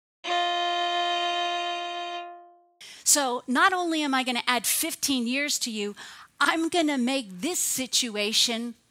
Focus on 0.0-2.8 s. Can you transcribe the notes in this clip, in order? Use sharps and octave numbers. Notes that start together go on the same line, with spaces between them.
F4 D#5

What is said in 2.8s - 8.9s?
So, not only am I going to add 15 years to you, I'm going to make this situation